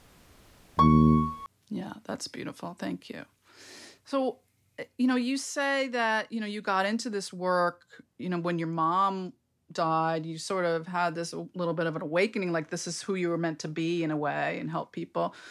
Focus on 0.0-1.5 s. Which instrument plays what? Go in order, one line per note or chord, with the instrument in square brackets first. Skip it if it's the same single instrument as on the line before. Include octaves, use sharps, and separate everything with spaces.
[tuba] D#2 [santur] C#6